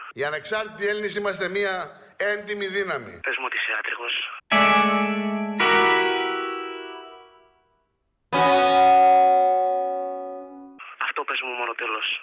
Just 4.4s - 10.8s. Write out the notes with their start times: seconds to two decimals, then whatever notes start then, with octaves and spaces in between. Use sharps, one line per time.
4.52 G#3 A3 D5 E5 G#5
5.60 E4 F#4 G4 A#4 B4
8.33 B3 C#4 F#4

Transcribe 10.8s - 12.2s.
Αυτό πες μου μόνο τέλος.